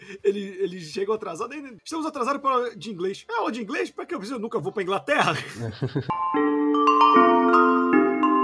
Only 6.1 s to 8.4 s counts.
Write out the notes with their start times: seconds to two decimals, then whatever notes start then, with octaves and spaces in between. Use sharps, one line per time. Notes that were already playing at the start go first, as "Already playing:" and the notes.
Already playing: A5 C6
6.34 D4 A4
6.74 D6
6.87 C6
7.01 A#5 D6
7.14 C4 F4 A4
7.48 F6
7.53 C6 D#6
7.93 C4 D#4 G4
8.23 C6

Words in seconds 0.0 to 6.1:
ele, eles chegam atrasados, estamos atrasados para aula de inglês. É aula de inglês? Pra que eu preciso? Eu nunca vou pra Inglaterra.